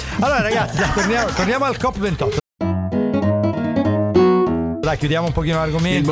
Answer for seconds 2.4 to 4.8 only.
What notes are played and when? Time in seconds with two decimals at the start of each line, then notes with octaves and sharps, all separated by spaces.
2.61 F#2 E4
2.92 D#3 G#3 B3
3.14 C#4
3.22 G#2 D#4
3.43 E4
3.53 D#3 A#3
3.64 D#4
3.76 C#4
3.85 G#2 D#4
4.14 F#3 B3 F#4
4.46 E2